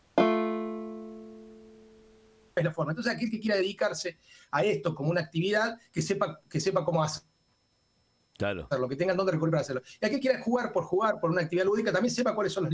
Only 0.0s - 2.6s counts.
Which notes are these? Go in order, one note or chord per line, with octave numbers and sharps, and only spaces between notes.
A3 F4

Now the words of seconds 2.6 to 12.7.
es la forma. Entonces aquel que quiera dedicarse a esto como una actividad, que sepa, que sepa cómo hacerlo. Claro. Lo que tengan donde recurrir para hacerlo. Y aquel quiera jugar por jugar, por una actividad lúdica, también sepa cuáles son los